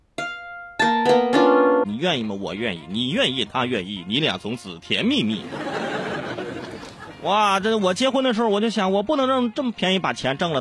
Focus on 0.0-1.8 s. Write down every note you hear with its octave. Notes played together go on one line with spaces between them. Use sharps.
F5
A#3 A5
A#3 B3
C#4 D4 F4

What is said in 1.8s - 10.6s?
你愿意吗？我愿意。你愿意，他愿意，你俩从此甜蜜蜜。哇，这我结婚的时候我就想，我不能让这么便宜把钱挣了。